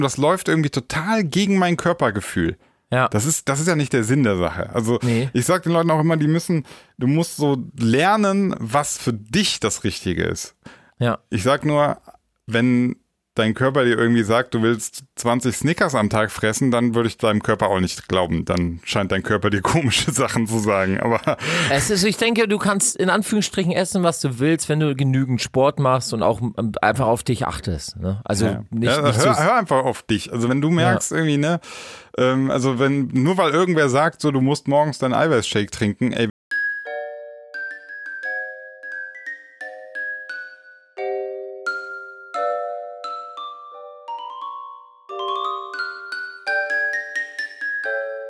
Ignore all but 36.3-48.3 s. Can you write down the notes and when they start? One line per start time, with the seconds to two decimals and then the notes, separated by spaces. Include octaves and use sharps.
36.51 G#6
36.85 A#4 D5 F#5
37.54 G6
37.71 A6
37.89 G#6
38.06 G6
38.23 C5 D#5 F#5 G#6
38.83 G#6
38.92 G6
39.15 B6
39.26 A#6
39.61 C5 D#5 F#5 A6
39.95 G#6
40.29 F#6
40.97 G4 C5 D#5 F#5
41.66 F6
42.34 B4 D5 F5 E6
43.04 E6
43.37 D6
43.72 B4 D5 G5
44.08 A#5
44.19 B5
44.30 C6
44.42 C#6
45.09 G4 A#4 D5 F5 D6
45.19 C6
45.28 C#6
45.36 D6
45.45 D#6
45.74 F#6
45.79 F6
46.12 F#6
46.47 A4 D5 G5 G6
46.70 G#6
46.93 A#6
47.16 A#6
47.39 A6
47.61 G#6
47.84 A4 C#5 E5 G5 G6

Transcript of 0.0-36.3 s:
und das läuft irgendwie total gegen mein Körpergefühl. Ja. Das ist, das ist ja nicht der Sinn der Sache. Also Nee. ich sage den Leuten auch immer, die müssen, du musst so lernen, was für dich das Richtige ist. ja. Ich sag nur, wenn dein Körper dir irgendwie sagt, du willst 20 Snickers am Tag fressen, dann würde ich deinem Körper auch nicht glauben. Dann scheint dein Körper dir komische Sachen zu sagen. Aber Es ist, ich denke, du kannst in Anführungsstrichen essen, was du willst, wenn du genügend Sport machst und auch ähm, einfach auf dich achtest. Ne? Also Ja. nicht, ja, nicht hör, so, hör einfach auf dich. Also wenn du merkst irgendwie, ne, ähm, also wenn, nur weil irgendwer sagt, so du musst morgens deinen Eiweißshake trinken, ey,